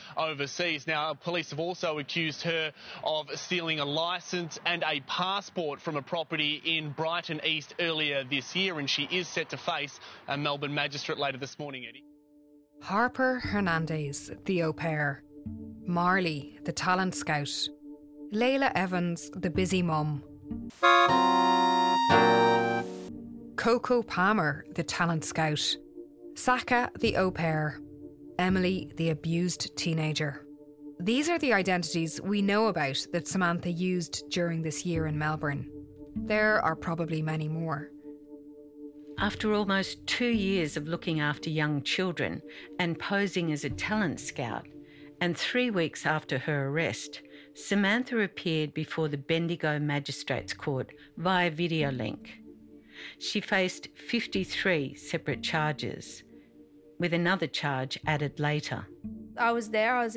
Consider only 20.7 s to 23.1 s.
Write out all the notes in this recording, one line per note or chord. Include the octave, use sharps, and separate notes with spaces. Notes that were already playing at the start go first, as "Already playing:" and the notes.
F4 C#5 F5 D#6
F#3 C4 F4 A#5
A#2 F#3 A#3 D4 G5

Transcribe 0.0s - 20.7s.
overseas. Now, police have also accused her of stealing a licence and a passport from a property in Brighton East earlier this year, and she is set to face a Melbourne magistrate later this morning, Eddie. Harper Hernandez, the au pair. Marley, the talent scout. Layla Evans, the busy mum.